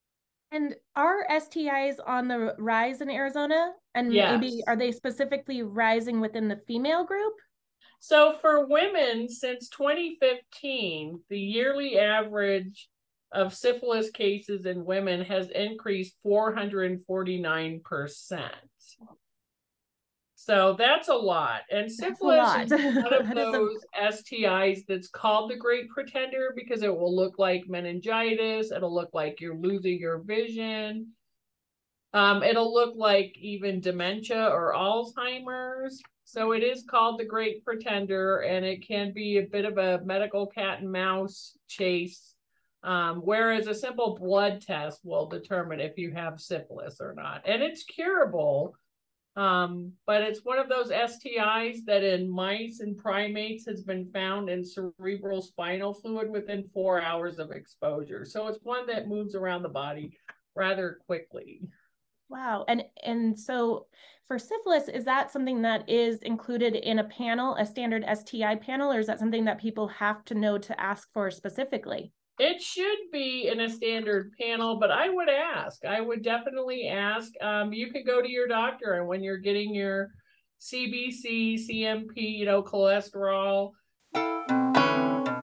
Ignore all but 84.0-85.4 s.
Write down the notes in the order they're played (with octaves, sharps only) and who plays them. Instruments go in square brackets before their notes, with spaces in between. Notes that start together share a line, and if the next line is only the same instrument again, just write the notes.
[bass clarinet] E4 [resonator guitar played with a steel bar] A4 F5 G5
[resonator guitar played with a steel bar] B2 [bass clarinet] C4
[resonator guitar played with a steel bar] A2 D3 E3 [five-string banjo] C#4 B4
[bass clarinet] C4
[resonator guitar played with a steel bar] B2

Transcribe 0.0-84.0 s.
And are STIs on the rise in Arizona? And yes. maybe are they specifically rising within the female group? So for women, since 2015, the yearly average of syphilis cases in women has increased 449%. So that's a lot. And syphilis lot. is one of those. STIs that's called the great pretender because it will look like meningitis, it'll look like you're losing your vision. Um, it'll look like even dementia or Alzheimer's. So it is called the Great Pretender, and it can be a bit of a medical cat and mouse chase. Um, whereas a simple blood test will determine if you have syphilis or not. And it's curable, um, but it's one of those STIs that in mice and primates has been found in cerebral spinal fluid within four hours of exposure. So it's one that moves around the body rather quickly. Wow. And and so for syphilis, is that something that is included in a panel, a standard STI panel, or is that something that people have to know to ask for specifically? It should be in a standard panel, but I would ask. I would definitely ask. Um, you could go to your doctor, and when you're getting your CBC, CMP, you know, cholesterol,